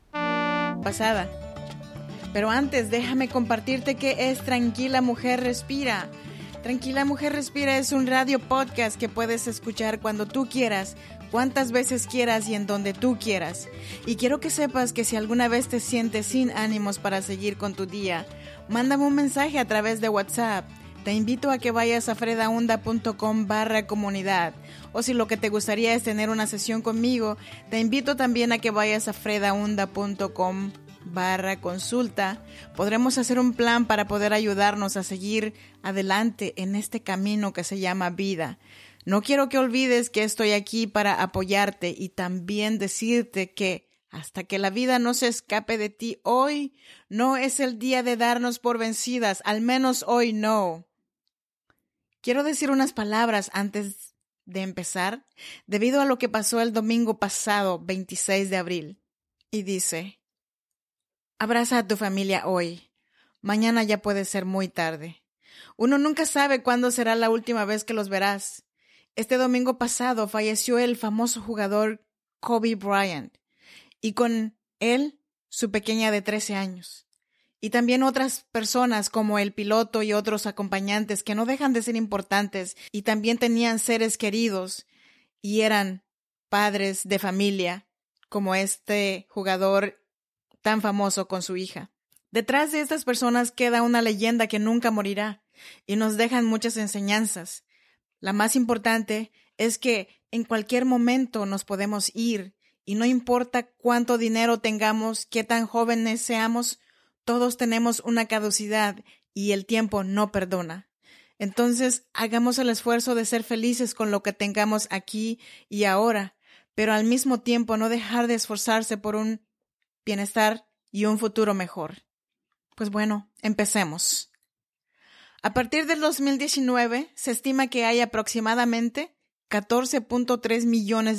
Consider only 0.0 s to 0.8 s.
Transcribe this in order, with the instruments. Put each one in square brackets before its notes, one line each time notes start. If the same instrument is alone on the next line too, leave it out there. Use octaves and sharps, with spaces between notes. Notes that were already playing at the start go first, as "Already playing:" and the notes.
[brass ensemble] F3 A#3 C#4 [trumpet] D4